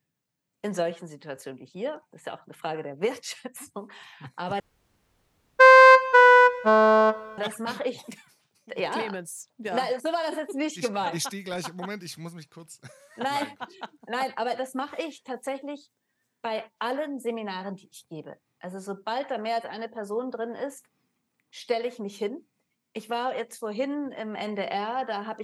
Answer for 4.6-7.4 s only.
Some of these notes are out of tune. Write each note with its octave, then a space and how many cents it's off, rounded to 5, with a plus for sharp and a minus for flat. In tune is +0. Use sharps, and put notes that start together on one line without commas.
C5 -5
B4 +5
A3 -20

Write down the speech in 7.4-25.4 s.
das mache ich. Ja. Clemens. Ja. Nein, so war das jetzt nicht ich, gemeint. Ich stehe gleich. Moment, ich muss mich kurz. Nein, nein, aber das mache ich tatsächlich bei allen Seminaren, die ich gebe. Also sobald da mehr als eine Person drin ist, stelle ich mich hin ich war jetzt vorhin im NDR, da habe